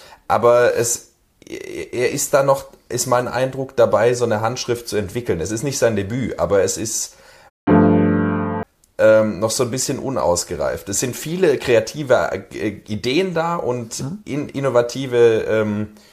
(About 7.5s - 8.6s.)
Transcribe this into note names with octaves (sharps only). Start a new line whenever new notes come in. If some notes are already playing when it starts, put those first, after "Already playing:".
G2 F3 A3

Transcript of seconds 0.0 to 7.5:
Aber es, er ist da noch ist mein Eindruck dabei, so eine Handschrift zu entwickeln. Es ist nicht sein Debüt, aber es ist